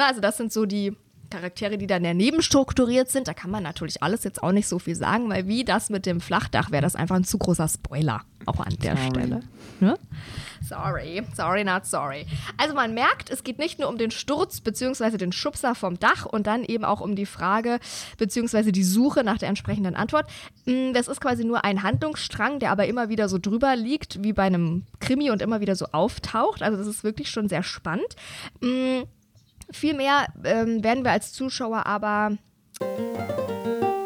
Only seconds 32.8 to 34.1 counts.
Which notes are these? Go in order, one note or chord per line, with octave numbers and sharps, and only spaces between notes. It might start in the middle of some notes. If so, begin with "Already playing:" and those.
G3 C5
A#3
G2 F5
G2 D5
C5
G3 A#4
A#3
G4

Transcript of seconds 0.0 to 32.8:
Also das sind so die Charaktere, die dann daneben strukturiert sind. Da kann man natürlich alles jetzt auch nicht so viel sagen, weil wie das mit dem Flachdach wäre das einfach ein zu großer Spoiler, auch an der Sorry. Stelle. Ne? Sorry, sorry, not sorry. Also man merkt, es geht nicht nur um den Sturz bzw. den Schubser vom Dach und dann eben auch um die Frage bzw. die Suche nach der entsprechenden Antwort. Mm, Das ist quasi nur ein Handlungsstrang, der aber immer wieder so drüber liegt, wie bei einem Krimi und immer wieder so auftaucht. Also das ist wirklich schon sehr spannend. Mm, Viel mehr ähm, werden wir als Zuschauer aber